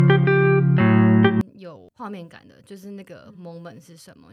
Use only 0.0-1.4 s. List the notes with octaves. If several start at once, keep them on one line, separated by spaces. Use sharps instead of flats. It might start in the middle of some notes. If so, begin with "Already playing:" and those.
Already playing: C#3 F3
G4
G4
A2 F#3
G4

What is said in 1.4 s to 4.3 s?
有画面感的，就是那个 moment 是什么？